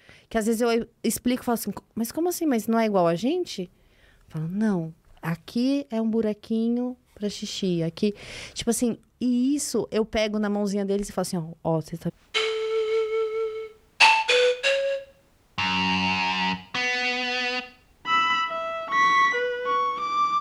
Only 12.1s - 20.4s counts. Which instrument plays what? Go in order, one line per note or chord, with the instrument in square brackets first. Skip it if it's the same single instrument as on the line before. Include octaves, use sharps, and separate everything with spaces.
[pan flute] A4
A5
B4
C#5
[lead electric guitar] F#2
B3
[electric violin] B5 E6
E5
C#6 B6
B4
C#6
D6